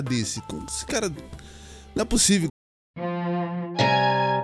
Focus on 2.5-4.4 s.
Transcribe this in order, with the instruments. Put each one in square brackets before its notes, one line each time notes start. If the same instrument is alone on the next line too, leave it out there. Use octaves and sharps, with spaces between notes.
[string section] F3
[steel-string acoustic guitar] C3 G3 A#5 [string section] G#5 G#6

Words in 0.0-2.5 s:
desse? Como esse cara. Não é possível